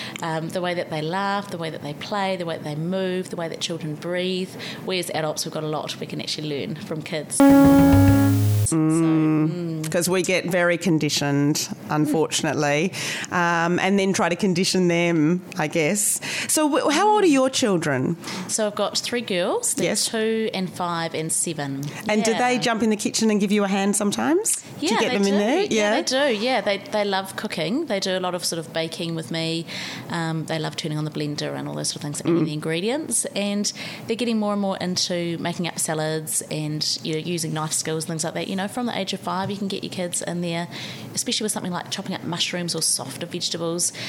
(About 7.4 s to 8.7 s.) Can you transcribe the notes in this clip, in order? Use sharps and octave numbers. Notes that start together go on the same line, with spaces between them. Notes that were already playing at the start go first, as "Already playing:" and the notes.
Already playing: C#4
D#3
E2
E2
G2
G#2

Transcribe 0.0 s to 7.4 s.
Um, the way that they laugh, the way that they play, the way that they move, the way that children breathe. We as adults, we've got a lot we can actually learn from kids.